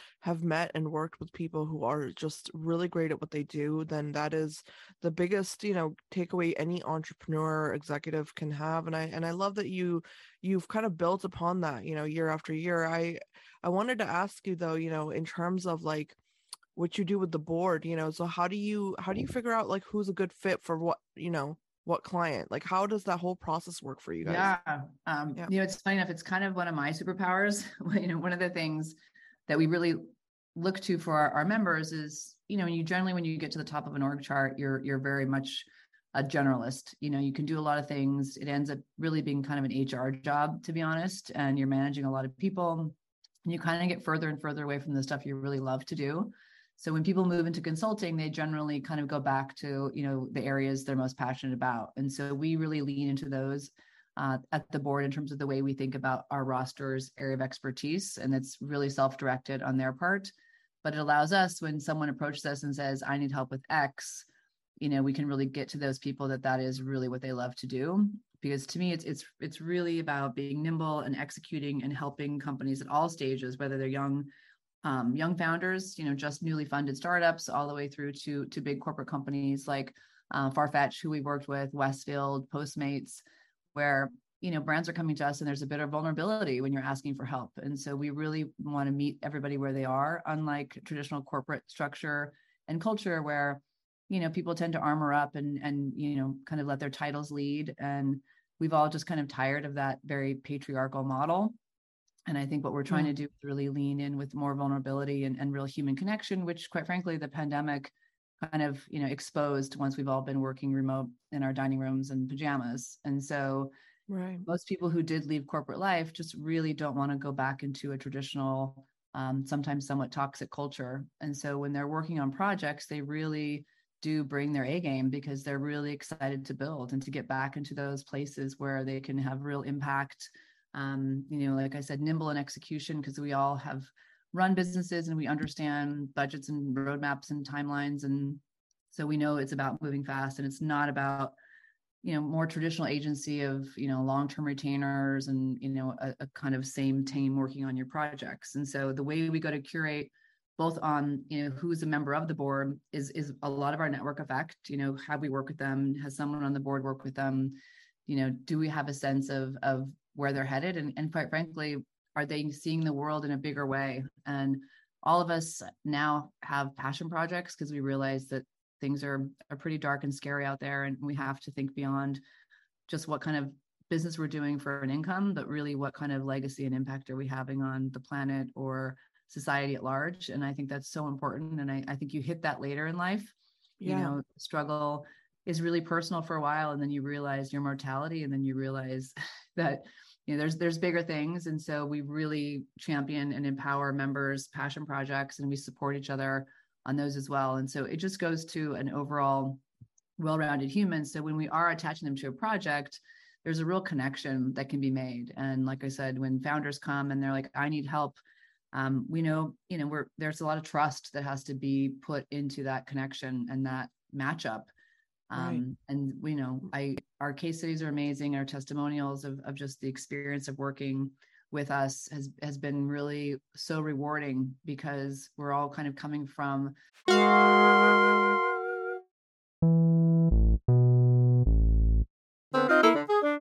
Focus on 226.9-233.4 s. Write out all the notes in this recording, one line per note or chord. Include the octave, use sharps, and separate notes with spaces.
G#3 F#4 A#4 F5 C6
E3
A1
B2
A1
D3 B3 C4
C4 D#4 F4
A#3 E4 A4
D3
G#4
D4